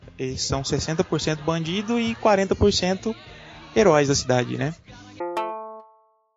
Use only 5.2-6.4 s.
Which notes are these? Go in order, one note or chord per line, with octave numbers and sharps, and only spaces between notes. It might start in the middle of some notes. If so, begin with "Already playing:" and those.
Already playing: F3
A3